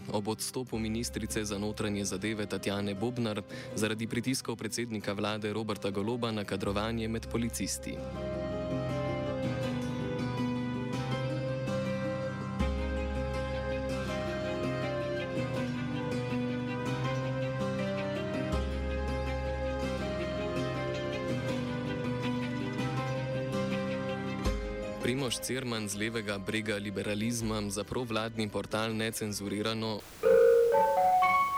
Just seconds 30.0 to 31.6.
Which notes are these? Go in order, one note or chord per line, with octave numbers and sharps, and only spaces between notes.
A4 A#4 C5
C#5 A5
F#5
C#6 C#7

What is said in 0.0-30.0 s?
ob odstopu ministrice za notranje zadeve Tatjane Bobnar zaradi pritiskov predsednika vlade Roberta Goloba na kadrovanje med policisti. Primoš Cirman z levega brega liberalizma za provladni portal necenzurirano